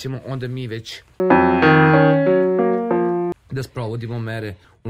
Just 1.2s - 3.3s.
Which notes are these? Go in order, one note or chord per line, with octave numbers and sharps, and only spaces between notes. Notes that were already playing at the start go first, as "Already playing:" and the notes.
Already playing: F#3
F2
D#3
C#4
F#3
A#3
F3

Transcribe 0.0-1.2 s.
ćemo onda mi već